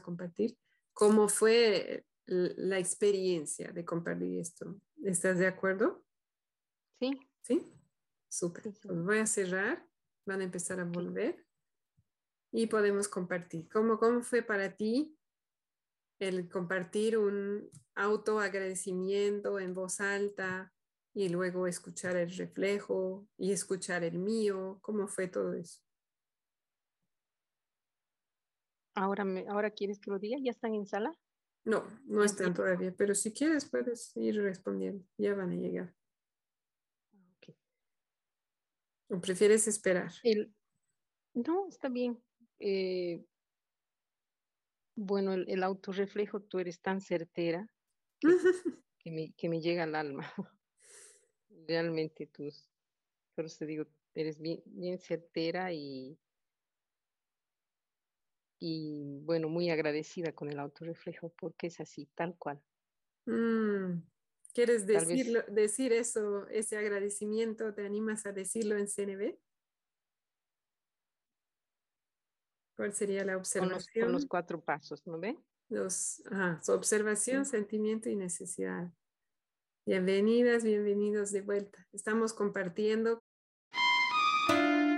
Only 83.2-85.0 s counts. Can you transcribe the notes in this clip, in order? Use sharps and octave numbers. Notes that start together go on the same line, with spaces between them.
B5 C6
D6 D#6
D4 E4 F4